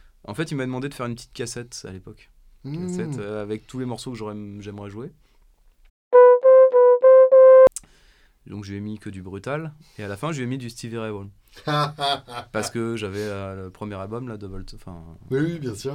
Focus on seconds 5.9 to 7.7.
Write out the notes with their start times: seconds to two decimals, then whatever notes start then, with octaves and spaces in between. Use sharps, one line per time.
6.14 B4
6.44 C5
6.73 B4
7.03 C5
7.32 C5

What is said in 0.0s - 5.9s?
En fait, il m'a demandé de faire une petite cassette à l'époque. Mmh. cassette, euh, avec tous les morceaux que j'aimerais jouer.